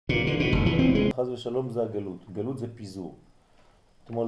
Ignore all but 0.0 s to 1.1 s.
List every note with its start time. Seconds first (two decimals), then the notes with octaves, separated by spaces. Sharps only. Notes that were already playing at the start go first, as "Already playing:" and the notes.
0.09 A#2
0.27 D3
0.40 B2
0.53 F1
0.66 E3
0.79 C4
0.95 G#3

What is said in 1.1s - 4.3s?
חז ושלום, זה הגלות. גלות זה פיזור. אתמול